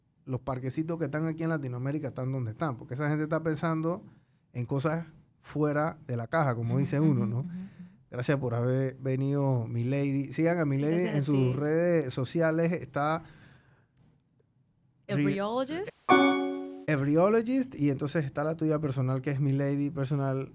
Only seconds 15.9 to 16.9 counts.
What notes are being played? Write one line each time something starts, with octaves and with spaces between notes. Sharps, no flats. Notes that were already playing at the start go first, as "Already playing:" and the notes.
C#4 F#4 F#5 C#6 D6